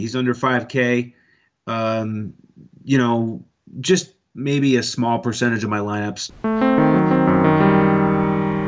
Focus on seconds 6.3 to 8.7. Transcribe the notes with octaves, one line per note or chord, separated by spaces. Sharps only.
A3
C4
D#3
F#3
C4
F#2
D#3
G3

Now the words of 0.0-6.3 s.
He's under 5K. Um, you know, just maybe a small percentage of my lineups.